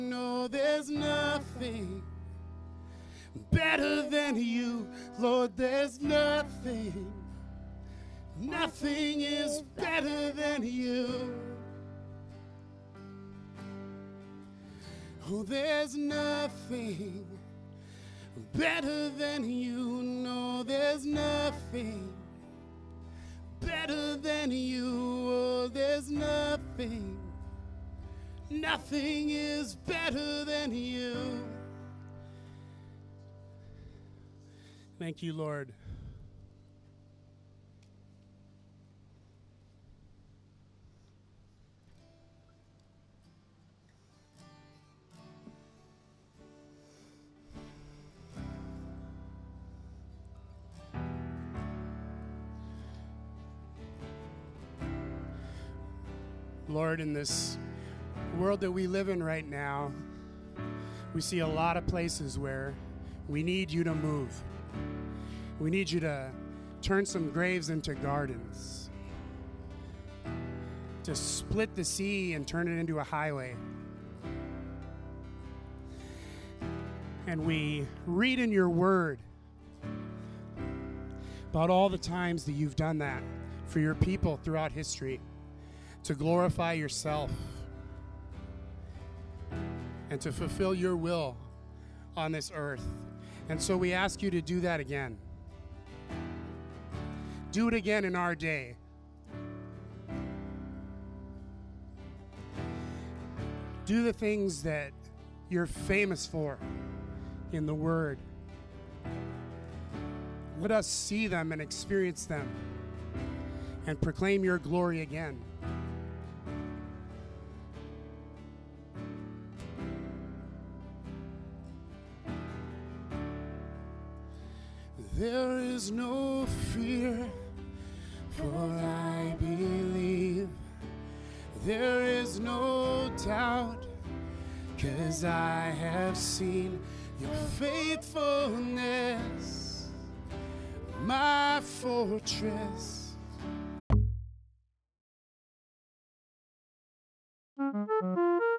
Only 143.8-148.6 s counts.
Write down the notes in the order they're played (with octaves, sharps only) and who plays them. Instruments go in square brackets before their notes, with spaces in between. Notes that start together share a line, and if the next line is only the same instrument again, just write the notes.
[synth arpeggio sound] B1 G#2
[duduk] C#4
G#3
A4
F#3
F4
A#4